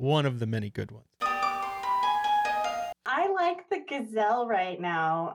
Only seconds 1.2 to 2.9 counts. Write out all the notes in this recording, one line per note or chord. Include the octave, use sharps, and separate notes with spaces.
G4 D5 D#6
D6
C6
B5
G#5
G#5
D#5
F5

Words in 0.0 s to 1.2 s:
One of the many good ones.